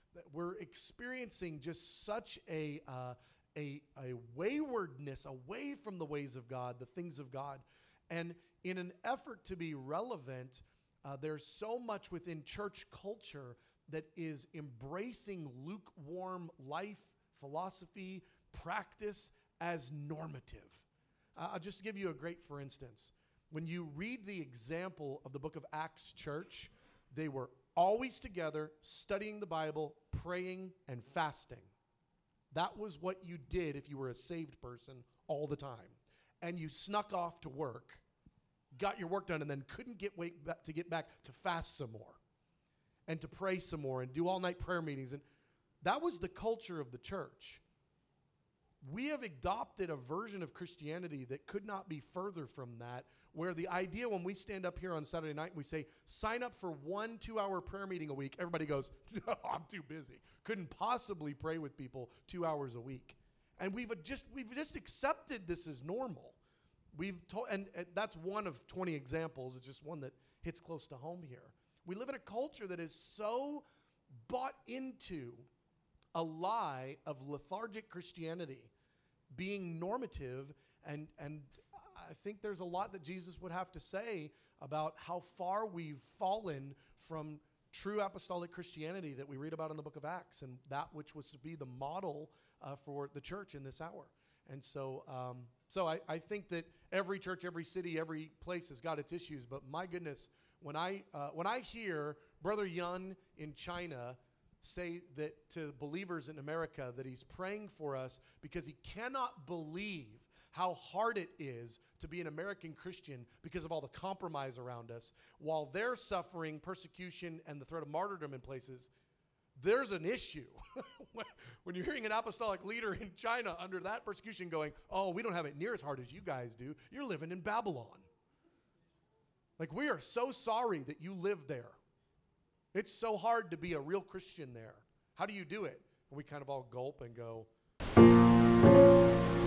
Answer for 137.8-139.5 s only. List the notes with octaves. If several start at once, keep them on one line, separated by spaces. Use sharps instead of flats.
A#2 F3 A#3
A#2 F3 C#4
C#4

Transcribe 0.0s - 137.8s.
That we're experiencing just such a, uh, a, a waywardness away from the ways of God, the things of God. And in an effort to be relevant, uh, there's so much within church culture that is embracing lukewarm life, philosophy, practice as normative. Uh, I'll just give you a great for instance. When you read the example of the book of Acts church, they were always together, studying the Bible, praying, and fasting. That was what you did if you were a saved person all the time. And you snuck off to work, got your work done, and then couldn't get wait to get back to fast some more and to pray some more and do all night prayer meetings. And that was the culture of the church we have adopted a version of Christianity that could not be further from that, where the idea when we stand up here on Saturday night and we say, sign up for one two hour prayer meeting a week, everybody goes, no, I'm too busy. Couldn't possibly pray with people two hours a week. And we've just, we've just accepted this as normal. We've told, and, and that's one of 20 examples. It's just one that hits close to home here. We live in a culture that is so bought into a lie of lethargic Christianity being normative. And, and I think there's a lot that Jesus would have to say about how far we've fallen from true apostolic Christianity that we read about in the book of Acts and that which was to be the model uh, for the church in this hour. And so, um, so I, I, think that every church, every city, every place has got its issues. But my goodness, when I, uh, when I hear Brother Yun in China say that to believers in America that he's praying for us because he cannot believe how hard it is to be an American Christian because of all the compromise around us. While they're suffering persecution and the threat of martyrdom in places, there's an issue. when you're hearing an apostolic leader in China under that persecution going, oh, we don't have it near as hard as you guys do, you're living in Babylon. Like, we are so sorry that you live there. It's so hard to be a real Christian there. How do you do it? And we kind of all gulp and go,